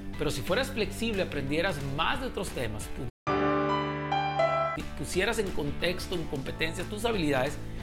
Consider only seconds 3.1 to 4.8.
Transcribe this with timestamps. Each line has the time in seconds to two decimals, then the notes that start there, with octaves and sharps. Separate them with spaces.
3.27 D2 D3 G3 D6
3.69 B5
4.12 G5
4.39 E5